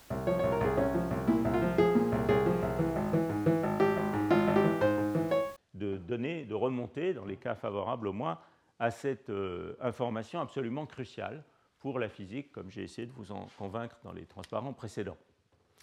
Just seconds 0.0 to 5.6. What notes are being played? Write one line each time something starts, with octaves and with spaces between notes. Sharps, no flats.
C2
F3 C#5
C2 C#5
A#4
C2 G#4
C2 C#4
F3
C2
A#2 E4
C2
F4
F3
F3 G#4
A#2
C2
C2 G#4
F3
C2
E3
G#1
E3
G#2
E3
G#1
G#1 G4
G#1
G#2
G#1 F4
G#1
G4
E3
G#2 C5
G#2
E3
C#5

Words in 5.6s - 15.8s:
de donner, de remonter, dans les cas favorables au moins, à cette information absolument cruciale pour la physique, comme j'ai essayé de vous en convaincre dans les transparents précédents.